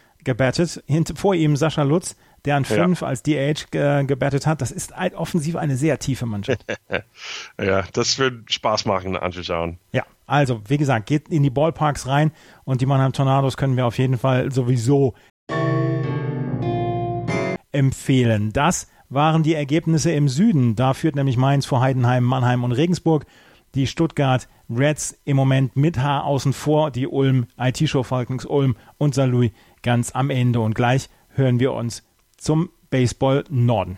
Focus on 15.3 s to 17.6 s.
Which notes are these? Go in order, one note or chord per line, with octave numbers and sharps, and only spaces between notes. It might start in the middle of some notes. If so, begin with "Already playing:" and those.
C3 D#3 E4 D5 C#6 A6
B2 D3
A#1
F4
C#3 E3 F#3 C#4 C6 D6